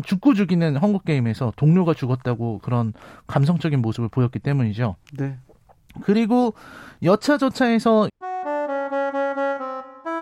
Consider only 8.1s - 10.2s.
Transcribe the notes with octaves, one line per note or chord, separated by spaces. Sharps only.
F#4
D4
C#4
C#4
C#4
C#4
C4
E4